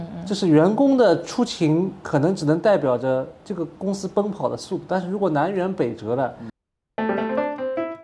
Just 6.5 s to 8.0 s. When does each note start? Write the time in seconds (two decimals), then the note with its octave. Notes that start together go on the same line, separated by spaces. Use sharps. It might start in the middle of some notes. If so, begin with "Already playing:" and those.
6.98 A3
7.09 G3
7.18 A3
7.29 C4
7.37 D4
7.58 C4
7.77 E4